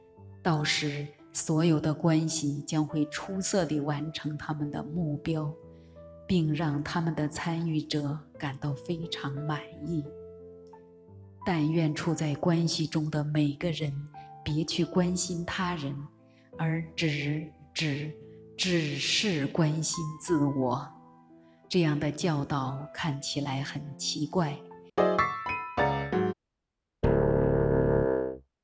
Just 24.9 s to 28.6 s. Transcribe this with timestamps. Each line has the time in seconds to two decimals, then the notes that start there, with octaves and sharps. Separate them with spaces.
24.97 F#3 E4 G#4 C5 D5 D#5
25.18 C#6 D6 E6 A6 B6 C7
25.46 B5 D#7
25.77 C#2 D5 F#5 A#5 A6
26.12 G#2 F#3
27.04 D1 C2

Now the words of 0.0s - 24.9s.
到时，所有的关系将会出色地完成他们的目标，并让他们的参与者感到非常满意。但愿处在关系中的每个人别去关心他人，而只只只是关心自我。这样的教导看起来很奇怪。